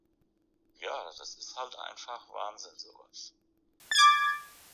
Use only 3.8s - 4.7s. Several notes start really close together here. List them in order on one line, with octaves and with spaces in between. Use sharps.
A6 G#6 D6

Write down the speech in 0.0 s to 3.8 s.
ja, das ist halt einfach Wahnsinn, sowas.